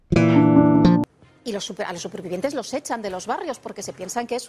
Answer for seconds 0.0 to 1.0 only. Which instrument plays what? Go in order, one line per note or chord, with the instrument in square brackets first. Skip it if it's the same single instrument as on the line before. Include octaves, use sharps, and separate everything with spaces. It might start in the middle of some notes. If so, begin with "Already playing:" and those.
[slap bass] F3
[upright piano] A#2 [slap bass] E3
[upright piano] D4
D4
D4
[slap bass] F3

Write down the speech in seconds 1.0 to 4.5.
y los a los supervivientes los echan de los barrios porque se piensan que es